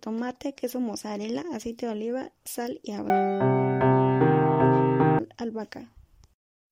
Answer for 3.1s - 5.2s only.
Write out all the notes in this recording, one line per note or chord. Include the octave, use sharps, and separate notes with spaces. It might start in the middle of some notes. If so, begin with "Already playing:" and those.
Already playing: G3 F#5
C3
C3
D#3
C3
D#3